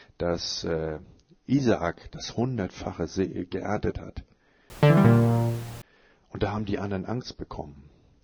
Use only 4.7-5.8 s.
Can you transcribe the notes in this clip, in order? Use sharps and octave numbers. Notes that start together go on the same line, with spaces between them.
D3
E3
G3
A#2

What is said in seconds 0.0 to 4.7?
dass äh, Isaak das Hundertfache geerntet hat.